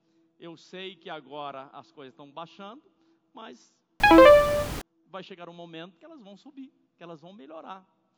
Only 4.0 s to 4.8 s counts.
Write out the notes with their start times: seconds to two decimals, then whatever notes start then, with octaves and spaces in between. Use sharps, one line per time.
4.03 G#5
4.11 E4
4.18 C5
4.25 D5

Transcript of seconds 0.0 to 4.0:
Eu sei que agora as coisas estão baixando, mas